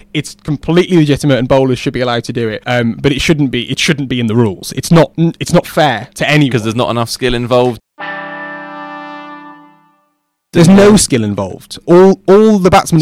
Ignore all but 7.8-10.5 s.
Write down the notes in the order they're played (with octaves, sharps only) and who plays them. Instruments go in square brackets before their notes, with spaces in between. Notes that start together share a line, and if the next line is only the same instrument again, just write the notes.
[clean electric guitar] E3 G3 [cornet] D4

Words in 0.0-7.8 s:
it's completely legitimate, and bowlers should be allowed to do it. Um, but it shouldn't be. It shouldn't be in the rules. It's not. It's not fair to anyone Because there's not enough skill involved.